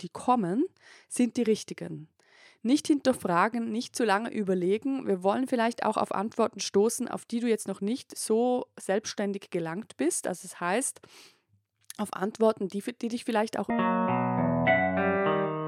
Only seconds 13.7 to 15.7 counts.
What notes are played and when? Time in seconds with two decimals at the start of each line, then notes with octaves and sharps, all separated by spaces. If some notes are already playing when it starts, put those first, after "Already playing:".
Already playing: A#3 D#5 F5
13.79 F#3
14.08 B2
14.38 E2
14.67 F#2 E5 F#5
14.97 G3
15.26 D#3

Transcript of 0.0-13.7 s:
die kommen, sind die richtigen. Nicht hinterfragen, nicht zu lange überlegen. Wir wollen vielleicht auch auf Antworten stoßen, auf die du jetzt noch nicht so selbstständig gelangt bist. Also das heißt, auf Antworten, die, die dich vielleicht auch